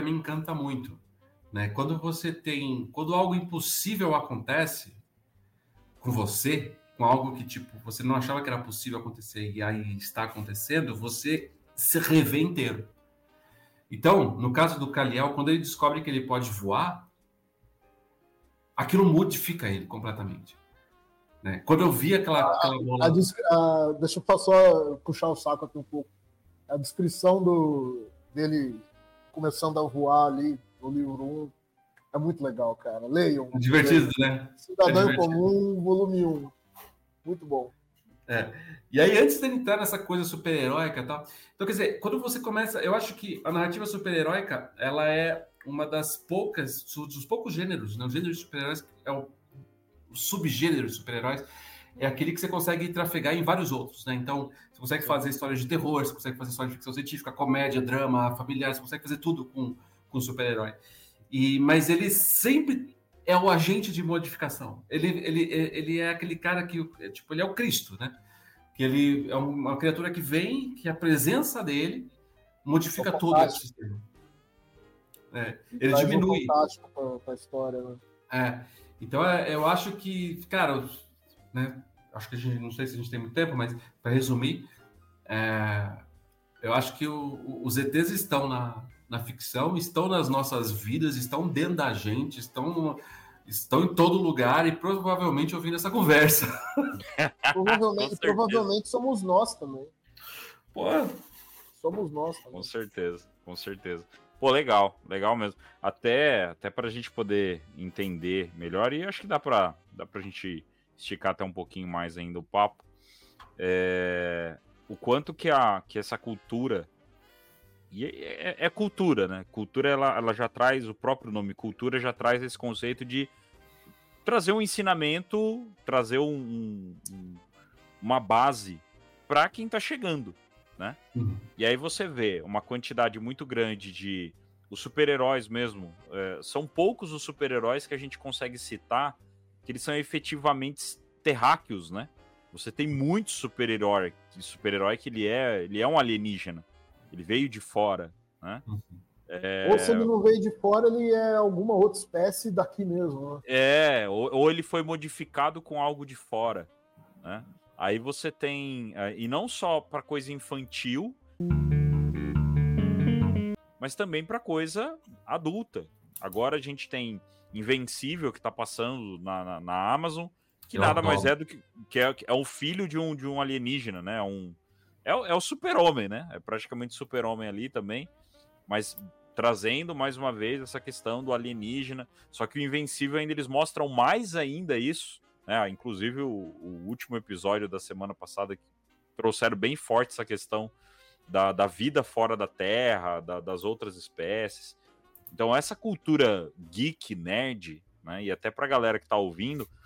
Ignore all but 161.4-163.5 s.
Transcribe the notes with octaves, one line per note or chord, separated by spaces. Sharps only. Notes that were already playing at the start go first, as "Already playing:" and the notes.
Already playing: F3
D2
D3
D2
D2
D2
D3
F#2 G#3
D3
A#3
F#2
G#3